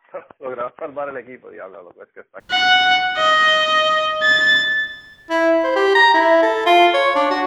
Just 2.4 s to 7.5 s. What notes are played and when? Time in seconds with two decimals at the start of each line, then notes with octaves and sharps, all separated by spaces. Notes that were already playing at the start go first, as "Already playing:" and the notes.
2.50 F#5
3.17 D#5
4.23 A6
5.30 E4
5.64 C5
5.76 G4
5.95 A#5
6.14 E4
6.42 A4
6.66 F4
6.94 C#5
7.15 D4
7.30 F#4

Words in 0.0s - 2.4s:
Lograron salvar el equipo, diablo, lo que es que está